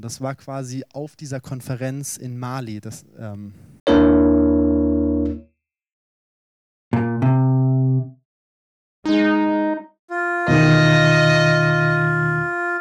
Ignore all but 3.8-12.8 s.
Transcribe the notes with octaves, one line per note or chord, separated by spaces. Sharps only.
D#2 A#3 D4 E4 A#4 C#5
A#2
C3
G#3 D#4
F4
E2 B2 D#3 D#5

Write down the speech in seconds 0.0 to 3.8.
Das war quasi auf dieser Konferenz in Mali, das, ähm,